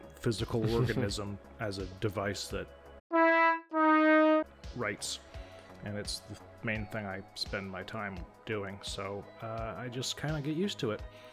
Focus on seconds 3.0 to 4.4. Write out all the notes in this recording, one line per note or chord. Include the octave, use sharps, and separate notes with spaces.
E4
D#4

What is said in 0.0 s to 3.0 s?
physical organism as a device that